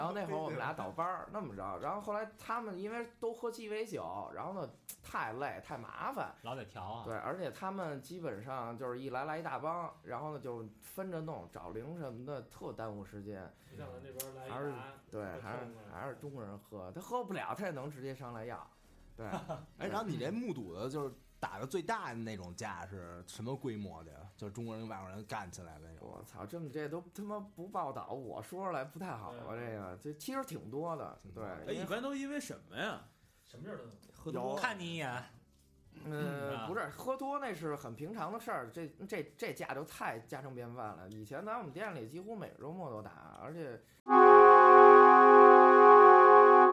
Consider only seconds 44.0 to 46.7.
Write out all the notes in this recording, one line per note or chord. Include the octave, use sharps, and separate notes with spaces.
C4 F#4 G#4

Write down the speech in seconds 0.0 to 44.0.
然后那会儿我们俩倒班儿那么着，然后后来他们因为都喝鸡尾酒，然后呢太累太麻烦，老得调啊。对，而且他们基本上就是一来来一大帮，然后呢就分着弄，找零什么的，特耽误时间。你像咱这边来一还是，对，还是还是中国人喝，他喝不了，他也能直接上来要。对，哎，然后你这目睹的就是打的最大的那种架是什么规模的呀？就是中国人跟外国人干起来的那种。我操，这么这都他妈不报道，我说出来不太好吧？这个这其实挺多的，对，哎，一般都因为什么呀？什么事儿都有。喝多看你一眼，呃，啊不是喝多那是很平常的事儿，这这这架就太家常便饭了。以前在我们店里几乎每个周末都打，而且